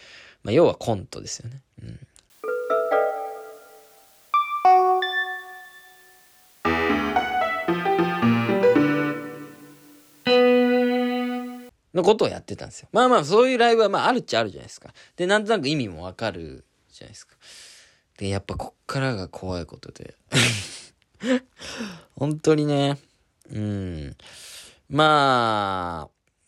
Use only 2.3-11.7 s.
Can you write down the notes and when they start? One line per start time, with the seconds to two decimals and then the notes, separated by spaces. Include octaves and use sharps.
2.44 A4 B4
2.70 A4 B4 E5 E6
2.91 A4 B4 D5 D#5 F5 G5
4.34 D6
4.65 F#4
5.02 A6
6.65 E2
6.89 D2
7.16 F#5
7.41 E5
7.68 F3
7.85 G4
7.98 F3
8.22 A#2
8.49 G3
8.63 B4
8.75 D3
10.27 B3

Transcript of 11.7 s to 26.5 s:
のことをやってたんですよ。まあまあ、そういうライブはまああるっちゃあるじゃないですか。で、なんとなく意味もわかるじゃないですか。で、やっぱこっからが怖いことで。本当にね、うん。まあ、